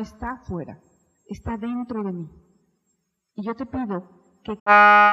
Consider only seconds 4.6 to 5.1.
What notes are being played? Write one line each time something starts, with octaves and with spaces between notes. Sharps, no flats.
G#3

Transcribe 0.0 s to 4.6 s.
está afuera, está dentro de mí. Y yo te pido que